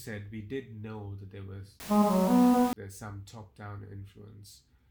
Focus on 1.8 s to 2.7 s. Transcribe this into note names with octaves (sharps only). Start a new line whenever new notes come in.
G#3
G#3
F#3
B3
B3